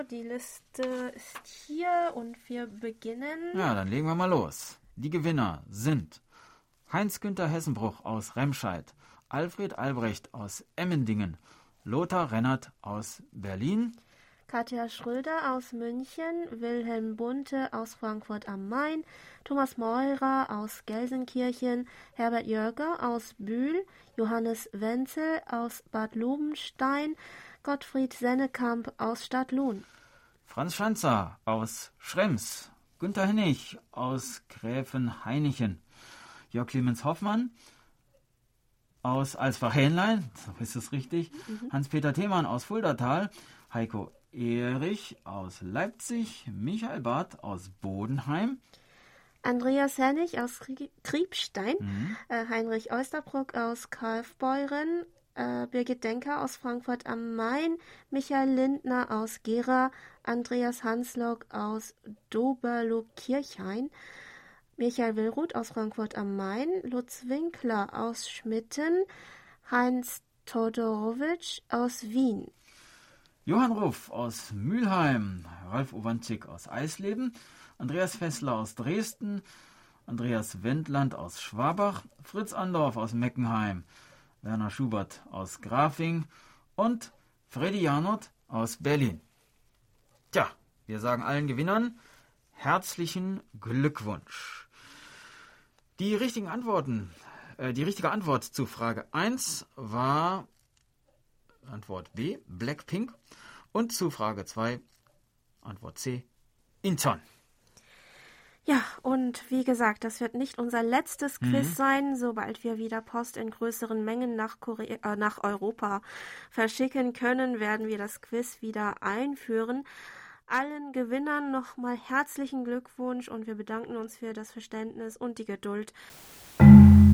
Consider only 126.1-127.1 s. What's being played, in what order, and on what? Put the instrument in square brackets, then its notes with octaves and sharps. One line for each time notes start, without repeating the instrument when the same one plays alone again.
[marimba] F2 C#3 G#3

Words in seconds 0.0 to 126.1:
Die Liste ist hier und wir beginnen. Ja, dann legen wir mal los. Die Gewinner sind Heinz-Günther Hessenbruch aus Remscheid, Alfred Albrecht aus Emmendingen, Lothar Rennert aus Berlin, Katja Schröder aus München, Wilhelm Bunte aus Frankfurt am Main, Thomas Meurer aus Gelsenkirchen, Herbert Jörger aus Bühl, Johannes Wenzel aus Bad Lobenstein, Gottfried Sennekamp aus Stadtlohn. Franz Schanzer aus Schrems, Günter Hennig aus Gräfenhainichen, Jörg Clemens Hoffmann aus Alsbach-Hähnlein, so ist es richtig, mhm. Hans-Peter Themann aus Fuldatal, Heiko Erich aus Leipzig, Michael Barth aus Bodenheim, Andreas Hennig aus Kriebstein, mhm. äh, Heinrich Oesterbruck aus Kaufbeuren, äh, Birgit Denker aus Frankfurt am Main, Michael Lindner aus Gera, Andreas Hanslock aus Doberlo-Kirchhain, Michael Willruth aus Frankfurt am Main, Lutz Winkler aus Schmitten, Heinz Todorowitsch aus Wien. Johann Ruff aus Mülheim, Ralf Owanczyk aus Eisleben, Andreas Fessler aus Dresden, Andreas Wendland aus Schwabach, Fritz Andorf aus Meckenheim, Werner Schubert aus Grafing und Freddy Janot aus Berlin. Tja, wir sagen allen Gewinnern herzlichen Glückwunsch. Die richtigen Antworten, äh, die richtige Antwort zu Frage 1 war Antwort B, Blackpink. Und zu Frage 2, Antwort C, Inton. Ja, und wie gesagt, das wird nicht unser letztes mhm. Quiz sein. Sobald wir wieder Post in größeren Mengen nach, Korea, äh, nach Europa verschicken können, werden wir das Quiz wieder einführen allen Gewinnern nochmal herzlichen Glückwunsch und wir bedanken uns für das Verständnis und die Geduld